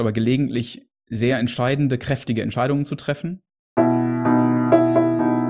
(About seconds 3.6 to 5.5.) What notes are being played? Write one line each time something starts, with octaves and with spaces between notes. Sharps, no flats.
B2 E4
B2 D#4
B2 E4
E4
B2 D#4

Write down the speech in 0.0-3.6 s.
aber gelegentlich sehr entscheidende, kräftige Entscheidungen zu treffen